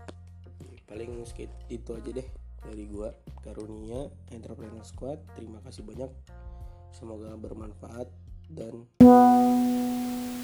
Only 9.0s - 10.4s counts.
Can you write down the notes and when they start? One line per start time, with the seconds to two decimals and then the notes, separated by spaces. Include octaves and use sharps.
9.01 B3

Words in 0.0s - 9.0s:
Paling sedikit itu aja deh dari gua. Karunia Entrepreneur Squad terima kasih banyak. Semoga bermanfaat dan